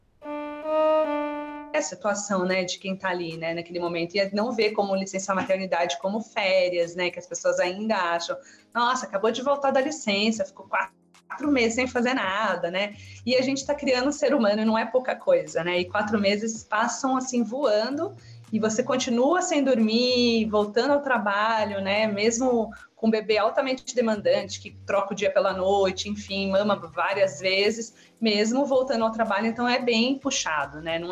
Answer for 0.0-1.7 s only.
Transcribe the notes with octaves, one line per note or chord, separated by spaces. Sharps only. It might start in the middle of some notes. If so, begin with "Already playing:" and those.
D4
D#4
D4